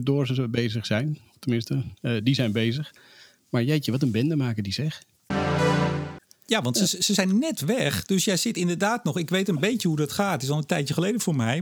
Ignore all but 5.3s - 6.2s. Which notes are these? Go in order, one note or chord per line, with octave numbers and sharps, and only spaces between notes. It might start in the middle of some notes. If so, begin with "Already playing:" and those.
Already playing: F2 D3 G3
B4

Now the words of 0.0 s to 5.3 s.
doors bezig zijn. Tenminste, die zijn bezig. Maar jeetje, wat een bende maken die zeg.